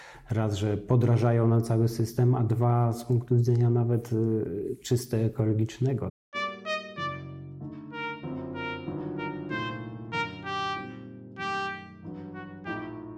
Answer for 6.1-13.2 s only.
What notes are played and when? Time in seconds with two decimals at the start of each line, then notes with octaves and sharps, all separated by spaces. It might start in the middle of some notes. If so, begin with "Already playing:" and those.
6.33 A2 G3 A#3 F#4 A4 D5
6.66 D#5
6.97 F#1 F#2 F#3 D5
7.60 D3 A3 D#4 A4
7.92 A#4
8.23 G1 F#2 F#3 C4
8.55 A#4
8.86 G1 G2 D#3 F#3
9.18 A#4
9.50 C2 A#2 A3 D#4 C5
10.12 F#2 D3 F#3 A#4
10.45 G4
10.75 A#2 G3 C4 D#4
11.39 F#2 D#3 A3 G4
12.02 A1 G2 F#3
12.34 F#4
12.65 A#1 A2 A3 D#4 G4